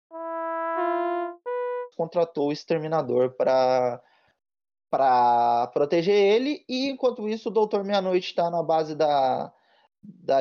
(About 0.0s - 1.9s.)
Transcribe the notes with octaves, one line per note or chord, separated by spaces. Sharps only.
E4
F4
B4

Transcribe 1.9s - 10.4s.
contratou o Exterminador para para proteger ele e enquanto isso o Doutor Meia-Noite está na base da, da